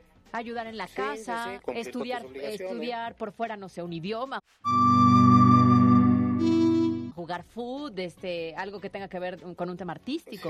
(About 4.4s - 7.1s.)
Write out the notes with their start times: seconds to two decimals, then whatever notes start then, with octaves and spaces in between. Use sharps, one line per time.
4.65 G2 B2 D6
6.39 E4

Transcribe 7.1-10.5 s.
jugar food, este, algo que tenga que ver con un tema artístico.